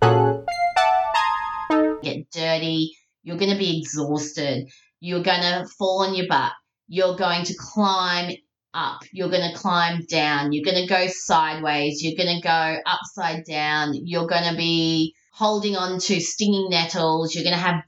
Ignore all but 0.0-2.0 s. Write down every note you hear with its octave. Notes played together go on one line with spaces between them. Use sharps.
A#2 F#3 C#4 G#4 A4 F#6
F5 C7
E5 F#5 A5 D6
A5 A#5 C6 D#6 G#6
D#4 A4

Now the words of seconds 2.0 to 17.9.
to get dirty, you're going to be exhausted, you're going to fall on your butt, you're going to climb up, you're going to climb down, you're going to go sideways, you're going to go upside down, you're going to be holding on to stinging nettles, you're going to have